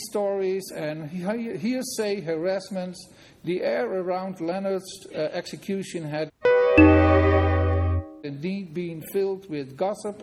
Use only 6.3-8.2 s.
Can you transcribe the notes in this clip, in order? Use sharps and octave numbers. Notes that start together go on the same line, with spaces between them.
G4 B4 C#5 D#5
F2 D#4 E7